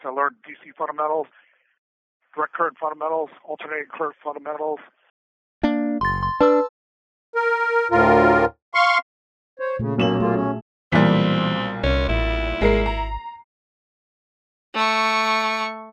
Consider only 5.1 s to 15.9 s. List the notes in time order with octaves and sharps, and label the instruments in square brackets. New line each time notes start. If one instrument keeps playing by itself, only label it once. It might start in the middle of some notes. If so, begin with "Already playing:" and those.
[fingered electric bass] A#3 D4
[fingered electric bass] F#1 [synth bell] C6 A6
[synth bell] C6
[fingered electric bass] D4 [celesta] B4 [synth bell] A5 E6
[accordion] A#4
D2 A2 F4 A#4
F5 C6 C#6
[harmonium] C5 C#5
[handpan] A#2 A3 [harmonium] C#3
[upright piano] B1 E7 F#7 [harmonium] A#3 C#4
[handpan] A3 G#4 [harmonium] A#3 F4
[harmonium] C#4
[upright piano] B1 A#2 G3 [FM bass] E3 [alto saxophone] C4 [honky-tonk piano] B6
[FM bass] C2 [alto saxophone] C#4
[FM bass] A1 [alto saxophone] E4
[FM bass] G#1 [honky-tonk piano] G#3 A#4 C7
[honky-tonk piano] A#5
[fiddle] A3 C#6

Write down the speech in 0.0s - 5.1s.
I learned DC fundamentals, direct current fundamentals, alternating current fundamentals,